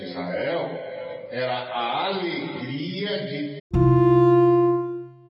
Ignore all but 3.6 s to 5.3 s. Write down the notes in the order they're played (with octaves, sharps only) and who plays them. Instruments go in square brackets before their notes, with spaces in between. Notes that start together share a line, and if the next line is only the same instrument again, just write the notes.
[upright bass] C3 E4 [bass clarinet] F4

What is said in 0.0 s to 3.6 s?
Israel era a alegria de